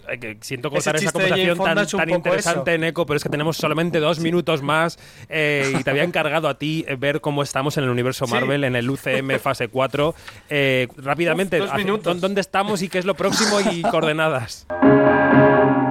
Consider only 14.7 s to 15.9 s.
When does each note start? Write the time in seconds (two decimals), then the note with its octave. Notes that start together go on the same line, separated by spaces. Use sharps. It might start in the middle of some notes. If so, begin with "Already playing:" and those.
Already playing: F2
14.82 C#3 G#3 C#4
15.06 F2
15.31 C#3 G#3 C#4
15.56 C3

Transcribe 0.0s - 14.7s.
eh, que siento cortar esa conversación tan, tan interesante, eso. Neko, pero es que tenemos solamente dos minutos más eh, y te había encargado a ti eh, ver cómo estamos en el universo Sí. Marvel, en el UCM fase 4. Eh, rápidamente, Uf. ¿dó- ¿dónde estamos y qué es lo próximo y coordenadas?